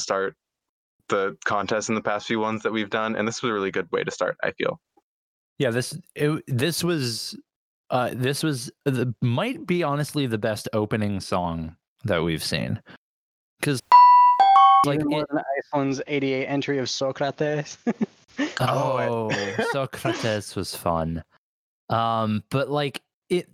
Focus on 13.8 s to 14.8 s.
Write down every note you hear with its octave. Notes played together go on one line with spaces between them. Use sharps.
B5
G5
C#6